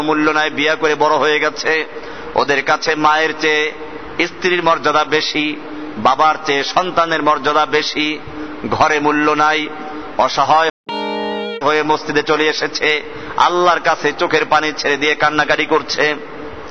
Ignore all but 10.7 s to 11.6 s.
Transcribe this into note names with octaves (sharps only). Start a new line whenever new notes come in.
G#3 D4 A#4